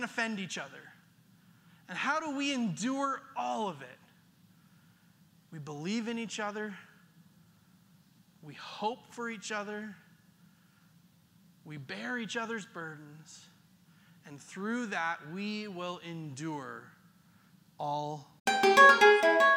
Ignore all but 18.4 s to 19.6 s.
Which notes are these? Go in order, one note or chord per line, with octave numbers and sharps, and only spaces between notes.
G5
G4
C#5
A#4
G#4
E4
C#5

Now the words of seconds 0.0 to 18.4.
offend each other? And how do we endure all of it? We believe in each other, we hope for each other, we bear each other's burdens, and through that we will endure all